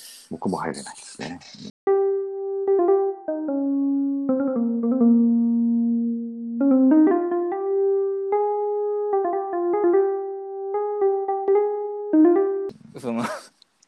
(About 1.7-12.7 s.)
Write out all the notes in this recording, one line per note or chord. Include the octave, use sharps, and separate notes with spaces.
G4
G4
F4
G4
D#4
C#4
C4
C#4
C4
A#3
A#3
C4
A#3
C#4
C4
D#4
G4
F4
F4
G4
G#4
G4
F4
G4
F4
G#4
F4
G4
G#4
G4
G4
G4
G#4
D#4
F4
G4